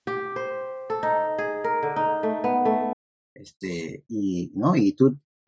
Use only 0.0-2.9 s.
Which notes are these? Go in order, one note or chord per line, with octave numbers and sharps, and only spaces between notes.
G4
C5
A4
D#4
G#4
A#4
D3
D#4
A3
B3
A3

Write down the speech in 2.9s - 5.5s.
Este, y, ¿no? Y tú,